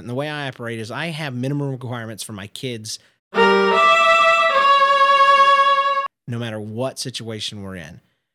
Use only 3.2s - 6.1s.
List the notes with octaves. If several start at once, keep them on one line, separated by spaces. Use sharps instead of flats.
G3 A#4
E5 D6
C#5